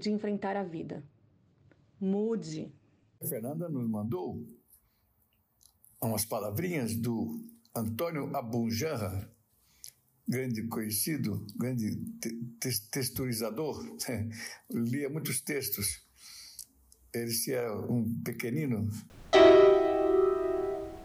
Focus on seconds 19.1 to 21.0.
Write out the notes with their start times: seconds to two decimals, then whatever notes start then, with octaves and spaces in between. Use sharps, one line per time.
19.33 E4 F#4 G4 D#5 E5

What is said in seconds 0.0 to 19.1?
de enfrentar a vida. Mude. A Fernanda nos mandou umas palavrinhas do Antônio Abunjanra, grande conhecido, grande te texturizador, lia muitos textos. Ele se era um pequenino